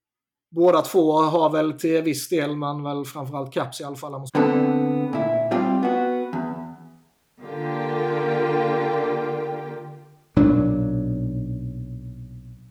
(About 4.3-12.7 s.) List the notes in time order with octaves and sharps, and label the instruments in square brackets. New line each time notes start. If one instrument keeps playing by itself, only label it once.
[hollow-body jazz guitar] D3 B3 C4 A4
A#2 E4
G3 C4 F4 G4
B3 F#4
E2
[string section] D3 A#3 F4 G4 G5
[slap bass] B1 A#2 F#3 D4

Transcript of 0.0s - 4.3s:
båda två har väl till viss del, men väl framförallt Caps i alla fall mot